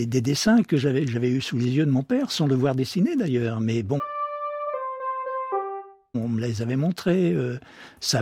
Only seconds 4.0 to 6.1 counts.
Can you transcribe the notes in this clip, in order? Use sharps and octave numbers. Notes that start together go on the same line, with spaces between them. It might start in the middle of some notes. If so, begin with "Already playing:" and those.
Already playing: D5
D5
C5
C5
C5
G4